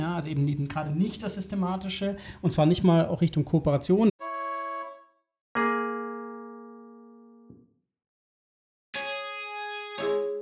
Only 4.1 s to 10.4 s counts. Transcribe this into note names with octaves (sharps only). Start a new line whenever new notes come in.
E4 C#5
A#3 G#4
G#4 C#5
G#3 E4 C#5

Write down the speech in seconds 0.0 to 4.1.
Ja, also eben, eben gerade nicht das Systematische und zwar nicht mal auch Richtung Kooperation,